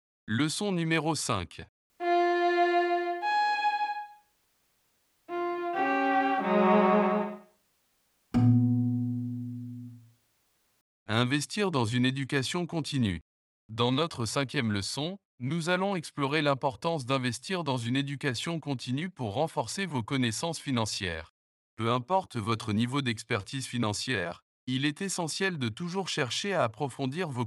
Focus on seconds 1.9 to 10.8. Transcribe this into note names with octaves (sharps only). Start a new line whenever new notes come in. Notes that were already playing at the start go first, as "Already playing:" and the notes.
F4
G#5
F4
C#4 G4
F#3 G#3
A#2 B3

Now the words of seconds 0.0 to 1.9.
Leçon numéro 5.